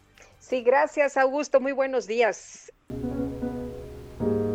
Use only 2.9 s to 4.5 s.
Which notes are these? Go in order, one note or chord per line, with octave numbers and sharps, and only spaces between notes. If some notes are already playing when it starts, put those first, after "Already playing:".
Already playing: C#2 B2 G#3
B3
C#4
B3
B3
G#2 G3 A#3